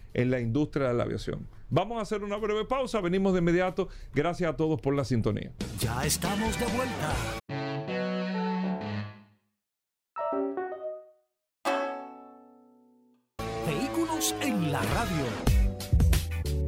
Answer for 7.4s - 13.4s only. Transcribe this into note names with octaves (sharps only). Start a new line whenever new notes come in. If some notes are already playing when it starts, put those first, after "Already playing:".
A2 C#3
B2 F#3
A4
D2
G#2
D5 E5 A#5 E6
C#4 G4
F#4
D#5
B2 C#4 F#4 A4